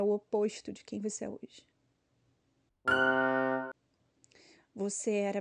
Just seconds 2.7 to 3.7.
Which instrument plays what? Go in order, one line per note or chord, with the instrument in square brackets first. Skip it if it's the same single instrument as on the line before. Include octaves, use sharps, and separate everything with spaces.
[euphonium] C3 [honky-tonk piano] F6 F#6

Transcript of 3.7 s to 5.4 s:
Você era